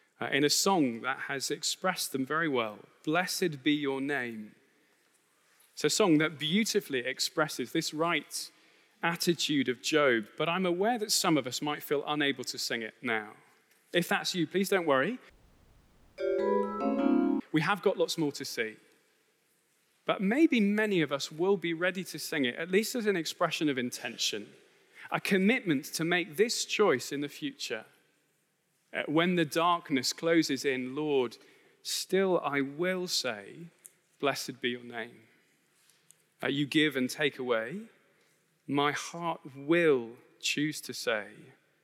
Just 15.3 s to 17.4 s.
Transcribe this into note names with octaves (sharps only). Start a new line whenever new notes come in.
F4 G4 C#5 D5
G#3 G4 G#4 B4 B5
E6
A3 C4 C#4 C#5 F5
G#3 A#3 B3 C#4 D#4 F4